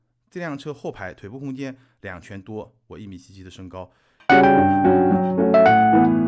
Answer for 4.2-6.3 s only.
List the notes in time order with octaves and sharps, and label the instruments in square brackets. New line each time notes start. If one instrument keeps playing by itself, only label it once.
[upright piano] C#3 G3 C#4 F#4 [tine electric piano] F#5
[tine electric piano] G5
[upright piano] G2
F#3 C#4 F#4
F#3
A3 C#4 F#4
[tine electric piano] E5
[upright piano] A2 [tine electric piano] F#5
[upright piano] E3 B3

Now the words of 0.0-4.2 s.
这辆车后排腿部空间两拳多，我一米七七的身高，